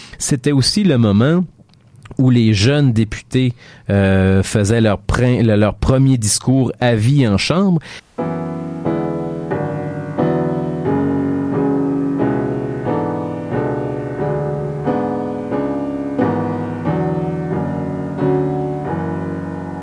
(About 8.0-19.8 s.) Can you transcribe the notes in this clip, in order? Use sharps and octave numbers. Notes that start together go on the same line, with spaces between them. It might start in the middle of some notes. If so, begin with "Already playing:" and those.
F#2 E3 B3 E4
E2 D3 G#3 B3 E4
G#1 F#2 D3
E2 D3 F#3 B3 E4
F#1 F#2 C#3 G#3
E1 E2 C#3 G#3
C#2 B2 G#3 C#4 E4
G#2 E3 B3 D4 A4
C#2 B2 G#3 D4 A4
E1 D2 D3 G#3
G#2 G#3 B3 D4
C#2 C#3 G#3 D4
G#1 G#2 E3 B3
E2 D3 F#3
F#1 F#2 D3
D2 D3 F#3 C#4 F#4
F#1 F#2 E3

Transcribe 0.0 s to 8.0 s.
C'était aussi le moment où les jeunes députés euh, faisaient leur premier discours à vie en chambre